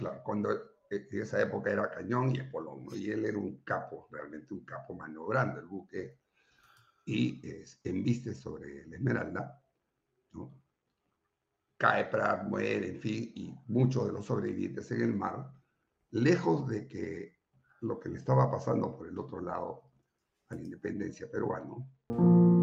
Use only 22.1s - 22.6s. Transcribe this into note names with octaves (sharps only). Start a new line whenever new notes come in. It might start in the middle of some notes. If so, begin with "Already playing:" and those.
Already playing: A#2
F3 A#3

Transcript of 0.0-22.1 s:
claro. Cuando en esa época era cañón y espolón, y él era un capo, realmente un capo maniobrando el buque, y embiste sobre la Esmeralda, ¿no? cae Pratt, muere, en fin, y muchos de los sobrevivientes en el mar, lejos de que lo que le estaba pasando por el otro lado a la independencia peruano,